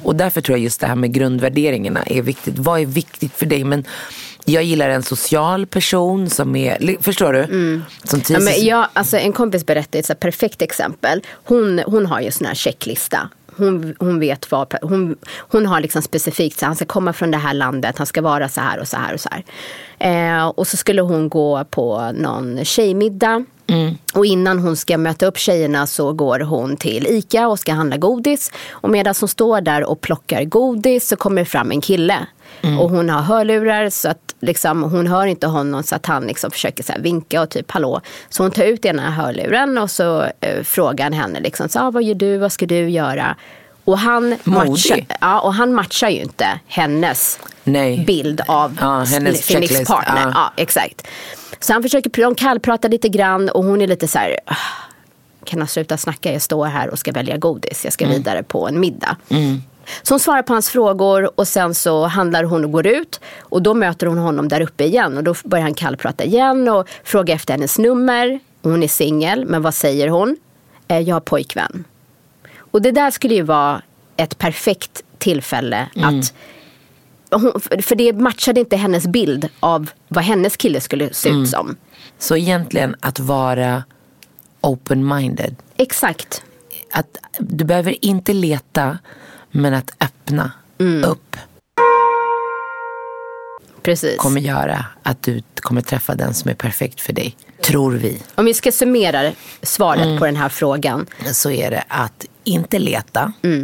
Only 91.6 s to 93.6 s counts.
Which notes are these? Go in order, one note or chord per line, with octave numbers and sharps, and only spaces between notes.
A#4 C5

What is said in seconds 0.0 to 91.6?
Och därför tror jag just det här med grundvärderingarna är viktigt. Vad är viktigt för dig? Men jag gillar en social person som är, förstår du? Mm. Som ja, men jag, alltså en kompis berättade ett perfekt exempel. Hon, hon har ju sån här checklista hon, hon vet vad, hon, hon har liksom specifikt, så han ska komma från det här landet, han ska vara så här och så här och så här. Eh, och så skulle hon gå på någon tjejmiddag. Mm. Och innan hon ska möta upp tjejerna så går hon till ICA och ska handla godis. Och medan hon står där och plockar godis så kommer fram en kille. Mm. Och hon har hörlurar så att liksom, hon hör inte honom så att han liksom försöker så vinka och typ hallå. Så hon tar ut ena hörluren och så eh, frågar han henne liksom, så, ah, vad gör du, vad ska du göra? Och han, matchar, ja, och han matchar ju inte hennes Nej. bild av Ja, hennes sin livspartner. ja. Ja. exakt. Så han försöker, de kallpratar lite grann och hon är lite så här, "Ah, kan han sluta snacka? Jag står här och ska välja godis. Jag ska vidare på en middag. Så hon svarar på hans frågor och sen så handlar hon och går ut. Och då möter hon honom där uppe igen. Och då börjar han kallprata igen och fråga efter hennes nummer. Hon är singel, men vad säger hon? Eh, Jag har pojkvän. Och det där skulle ju vara ett perfekt tillfälle att hon, för det matchade inte hennes bild av vad hennes kille skulle se ut som. Så egentligen att vara open-minded. Exakt. Att du behöver inte leta men att öppna upp